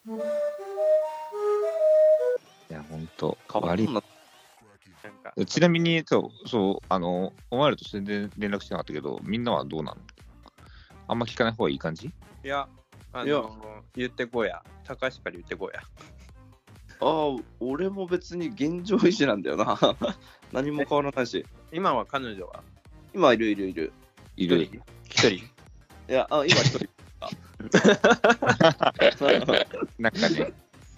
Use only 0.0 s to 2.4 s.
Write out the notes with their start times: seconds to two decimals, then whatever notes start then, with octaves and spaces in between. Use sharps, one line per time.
0.05 A3
0.18 D5
0.59 G4
0.76 D#5
1.02 A#5
1.32 G#4
1.62 E5
1.78 D#5
2.19 B4